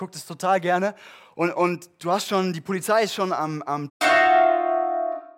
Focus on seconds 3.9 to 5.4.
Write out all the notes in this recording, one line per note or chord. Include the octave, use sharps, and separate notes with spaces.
D#4 F4 F#4 E5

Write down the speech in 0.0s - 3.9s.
gucke das total gerne. Und, und du hast schon, die Polizei ist schon am, am